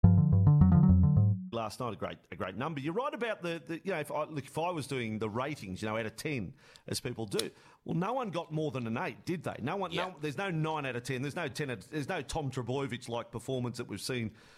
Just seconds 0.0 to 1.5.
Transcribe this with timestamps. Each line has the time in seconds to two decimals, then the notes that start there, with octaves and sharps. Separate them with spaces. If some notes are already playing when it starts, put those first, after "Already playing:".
0.04 G2 F3
0.18 D3
0.32 G2
0.47 D3
0.61 F2 F#3
0.72 D3 F3
0.83 F#3
0.89 F2
1.03 D3
1.16 G#2